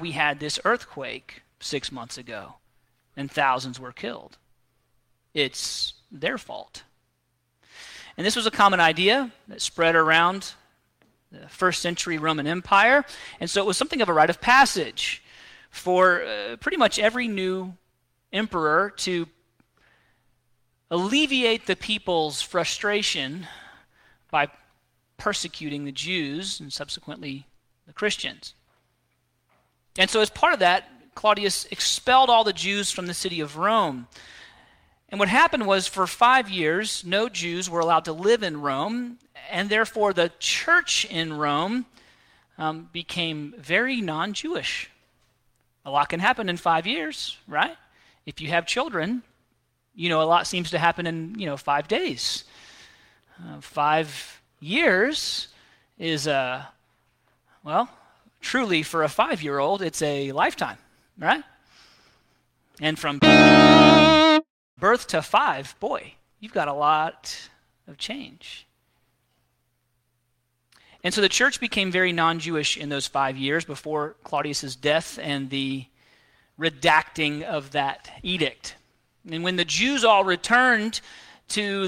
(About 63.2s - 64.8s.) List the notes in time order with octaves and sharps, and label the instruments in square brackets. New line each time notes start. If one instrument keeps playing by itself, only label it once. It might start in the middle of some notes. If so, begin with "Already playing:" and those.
[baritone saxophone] D2 [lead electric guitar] D#4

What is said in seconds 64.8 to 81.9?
birth to five, boy, you've got a lot of change. And so the church became very non Jewish in those five years before Claudius's death and the redacting of that edict. And when the Jews all returned to